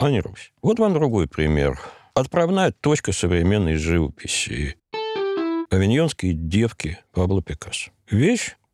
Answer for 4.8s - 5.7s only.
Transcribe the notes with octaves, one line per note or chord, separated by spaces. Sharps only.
A4
G4
E4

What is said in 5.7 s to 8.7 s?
Авиньонские девки Пабло Пикассо. Вещь